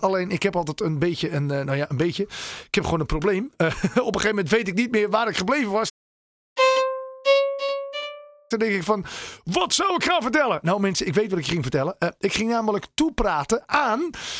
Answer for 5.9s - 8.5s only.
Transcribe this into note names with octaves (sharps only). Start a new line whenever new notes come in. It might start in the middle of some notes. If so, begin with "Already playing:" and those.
C5
C#5
C#5
D5